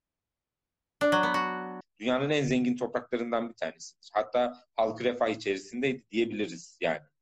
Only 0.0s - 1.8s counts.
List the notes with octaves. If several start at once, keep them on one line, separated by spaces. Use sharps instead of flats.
D4
F#3
B3
F#4